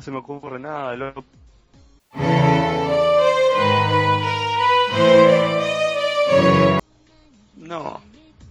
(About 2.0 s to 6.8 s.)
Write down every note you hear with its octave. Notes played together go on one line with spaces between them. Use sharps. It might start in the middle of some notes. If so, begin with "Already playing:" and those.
E2 C#3 E3 A4
D5
C5
G#2 D#3 B4
B4
A#4
B4
A2 E3 C5
D5
D#5
D5
F#2 C#3 E3 C#5